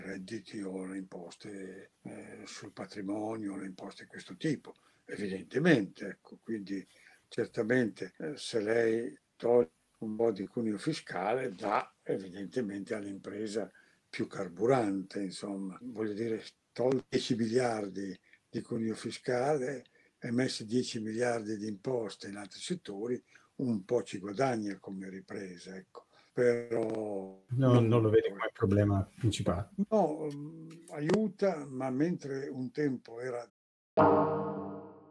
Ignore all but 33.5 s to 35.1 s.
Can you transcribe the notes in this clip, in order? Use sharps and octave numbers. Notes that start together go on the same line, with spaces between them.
G2 D#3 G#3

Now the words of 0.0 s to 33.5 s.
redditi o le imposte eh, sul patrimonio, le imposte di questo tipo, evidentemente. Ecco, quindi certamente eh, se lei toglie un po' di cuneo fiscale dà evidentemente all'impresa più carburante, insomma, voglio dire, tolti 10 miliardi di cuneo fiscale e messi 10 miliardi di imposte in altri settori, un po' ci guadagna come ripresa. Ecco però... No, non, non lo vedi come problema principale. No, um, aiuta, ma mentre un tempo era